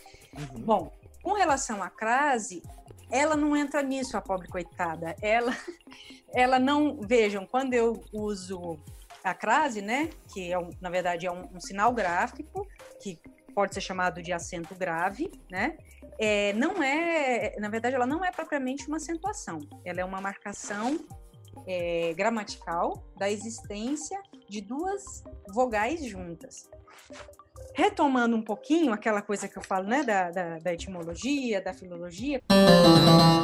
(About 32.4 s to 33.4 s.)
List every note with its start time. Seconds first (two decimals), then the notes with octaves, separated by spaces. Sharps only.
32.50 G3
32.67 F3
32.84 E3
32.95 D3
33.07 E3
33.19 E3